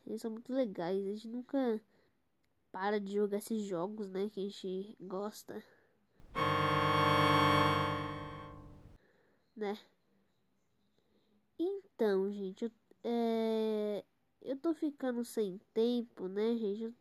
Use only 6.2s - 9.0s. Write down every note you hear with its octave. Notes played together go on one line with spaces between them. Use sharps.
G2 D3 D#3 C5 C#6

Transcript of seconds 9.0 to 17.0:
né? Então, gente, eu, é, eu tô ficando sem tempo, né, gente?